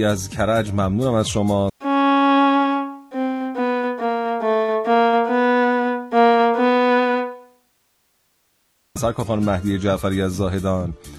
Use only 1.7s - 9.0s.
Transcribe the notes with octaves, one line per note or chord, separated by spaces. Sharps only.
C#4
C4
B3
A#3
A3
A#3
B3
A#3
B3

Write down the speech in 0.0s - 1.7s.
از کرج ممنونم از شما.